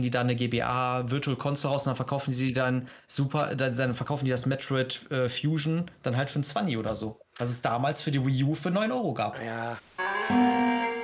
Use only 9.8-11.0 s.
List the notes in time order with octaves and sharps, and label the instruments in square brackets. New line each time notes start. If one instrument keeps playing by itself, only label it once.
[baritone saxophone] F#3
G3
G#3
A3
[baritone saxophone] A#3 [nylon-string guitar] B3